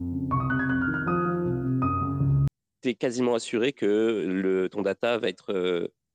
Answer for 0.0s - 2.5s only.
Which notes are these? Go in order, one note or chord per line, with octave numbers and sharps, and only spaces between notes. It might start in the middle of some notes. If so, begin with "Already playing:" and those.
Already playing: F2
C#3
C2 C#6
D#6
C3 F#6
G#6
F2 F#6
F6
D#3
F6
F3 D#6
F3
C2
C3
F#2 D#6
C#3
C#2